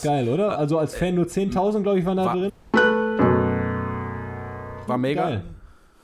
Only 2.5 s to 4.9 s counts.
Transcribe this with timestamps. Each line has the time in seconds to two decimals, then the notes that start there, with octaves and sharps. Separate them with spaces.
2.74 A3 B4 F#6
3.19 F#2 B2 A3